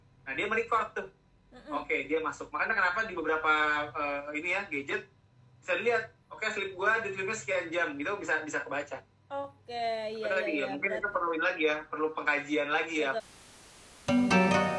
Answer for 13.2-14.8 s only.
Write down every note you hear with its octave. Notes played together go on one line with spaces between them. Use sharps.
G3 B3
F#3 A#3 G4 A4
F#4 D5 D#5